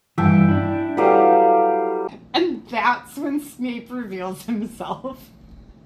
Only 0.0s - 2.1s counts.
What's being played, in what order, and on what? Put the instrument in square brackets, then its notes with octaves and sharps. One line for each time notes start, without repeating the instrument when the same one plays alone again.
[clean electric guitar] G2 E3 [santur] E5 G5 A5
[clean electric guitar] D4 E4
[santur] F#3 G3 F5 [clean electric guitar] E4 A4 B4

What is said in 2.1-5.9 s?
And that's when Snape reveals himself.